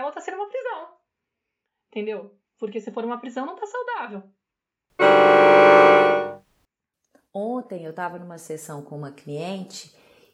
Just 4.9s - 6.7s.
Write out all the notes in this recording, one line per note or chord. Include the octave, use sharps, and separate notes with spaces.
G#2 D3 G3 F#4 A#4